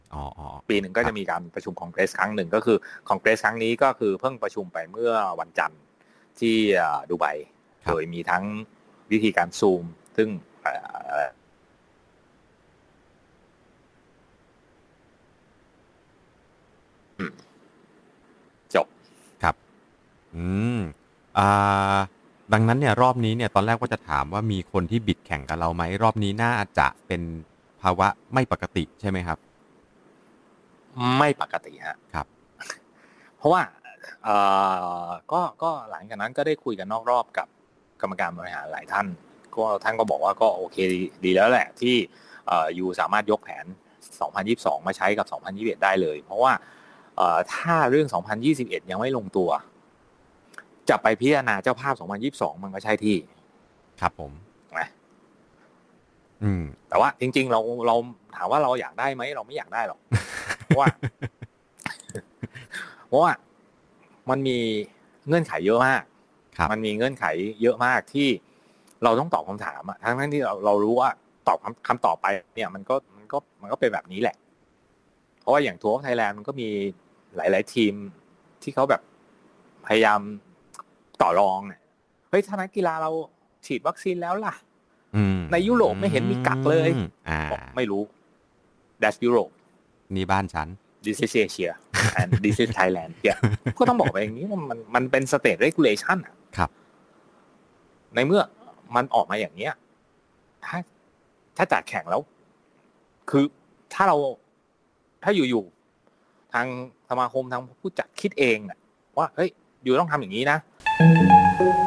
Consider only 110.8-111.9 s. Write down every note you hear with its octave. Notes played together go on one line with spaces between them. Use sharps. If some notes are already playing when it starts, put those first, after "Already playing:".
A5
E3 G#5
A5
F#2
G#5
G#1 G#5
F#3 G#5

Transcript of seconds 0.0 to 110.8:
อ๋ออ๋อปีหนึ่งก็จะมีการประชุมคอนเกรสครั้งหนึ่งก็คือคอนเกรสครั้งนี้ก็คือเพิ่งประชุมไปเมื่อวันจันทร์ที่เอ่อดูไบโดยมีทั้งวิธีการซูมซึ่งเอ่ออ่าดังนั้นเนี่ยรอบนี้เนี่ยตอนแรกว่าจะถามว่ามีคนที่บิดแข่งกับเราไหม รอบนี้น่าจะเป็นภาวะไม่ปกติใช่ไหมครับไม่ปกติฮะครับเพราะว่าเอ่อก็ก็หลังจากนั้นก็ได้คุยกันนอกรอบกับกรรมการบริหารหลายท่านก็ท่านก็บอกว่าก็โอเคดีดีแล้วแหละ ที่เอ่อยูสามารถยกแผน 2022 มาใช้กับ 2021 ได้เลย เพราะว่า เอ่อถ้าเรื่อง 2021 ยังไม่ลงตัว จะไปพิจารณาเจ้าภาพ 2022 มันก็ใช่ที่ ครับผมนะอืม แต่ว่าจริง ๆ เราเราถามว่าเราอยากได้ไหมเราไม่อยากได้หรอกเพราะว่าเพราะว่ามันมีเงื่อนไขเยอะมากครับมันมีเงื่อนไขเยอะมากที่เราต้องตอบคำถามอะทั้งทั้งที่เราเรารู้ว่าตอบคำคำตอบไป เนี่ย มันก็มันก็มันก็เป็นแบบนี้แหละเพราะว่าอย่างทัวร์ไทยแลนด์มันก็มีหลาย ๆ ทีมที่เขาแบบพยายามต่อรองเนี่ยเฮ้ยถ้านักกีฬาเราฉีดวัคซีนแล้วล่ะอืมในยุโรปไม่เห็นมีกักเลยอืมอ่าบอกไม่รู้ That's Europe นี่บ้านฉัน This is Asia and this is Thailand เนี่ย ก็ต้องบอกไปอย่างนี้ว่ามันมันเป็น state regulation อะครับ ในเมื่อมันออกมาอย่างเนี้ยถ้าถ้าจัดแข่งแล้วคือถ้าเราถ้าอยู่ๆทางสมาคมทางผู้จัดคิดเองอะว่าเฮ้ยอยู่ต้องทำอย่างนี้นะ